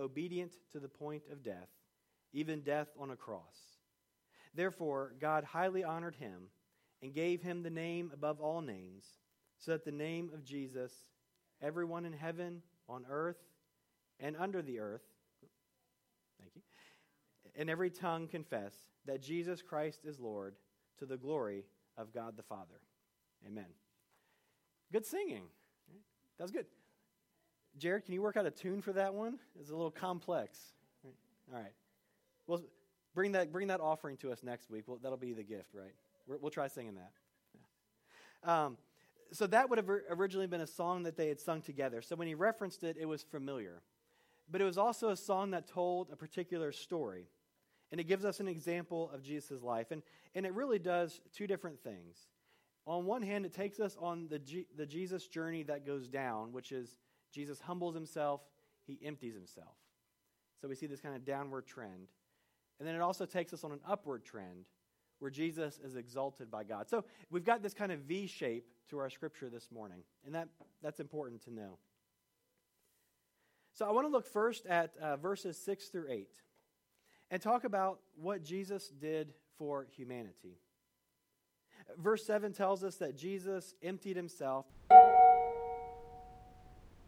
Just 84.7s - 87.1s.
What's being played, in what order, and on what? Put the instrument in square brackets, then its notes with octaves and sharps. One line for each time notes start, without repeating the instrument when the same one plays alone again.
[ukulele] A#4 F#5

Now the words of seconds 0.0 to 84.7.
obedient to the point of death, even death on a cross. Therefore, God highly honored him and gave him the name above all names, so that the name of Jesus, everyone in heaven, on earth, and under the earth, thank you, and every tongue confess that Jesus Christ is Lord to the glory of God the Father. Amen. Good singing. That was good. Jared, can you work out a tune for that one? It's a little complex. All right. Well, bring that, bring that offering to us next week. Well, that'll be the gift, right? we will try singing that. Yeah. Um, so that would have originally been a song that they had sung together. So when he referenced it, it was familiar. But it was also a song that told a particular story. And it gives us an example of Jesus' life. And, and it really does two different things. On one hand, it takes us on the, G, the Jesus journey that goes down, which is Jesus humbles himself, he empties himself. So we see this kind of downward trend. And then it also takes us on an upward trend where Jesus is exalted by God. So we've got this kind of V shape to our scripture this morning, and that, that's important to know. So I want to look first at uh, verses 6 through 8 and talk about what Jesus did for humanity. Verse 7 tells us that Jesus emptied himself,